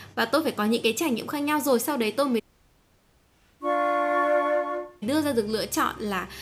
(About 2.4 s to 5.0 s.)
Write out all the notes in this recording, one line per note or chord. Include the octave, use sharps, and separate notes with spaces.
D4 F4 C#6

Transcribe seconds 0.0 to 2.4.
Và tôi phải có những cái trải nghiệm khác nhau rồi sau đấy tôi mới